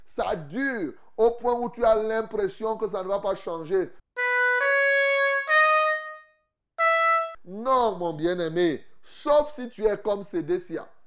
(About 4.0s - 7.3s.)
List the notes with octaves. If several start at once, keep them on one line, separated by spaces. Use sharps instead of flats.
B4
C#5
D#5
E5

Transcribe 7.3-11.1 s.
Non, mon bien-aimé. Sauf si tu es comme Sédécia.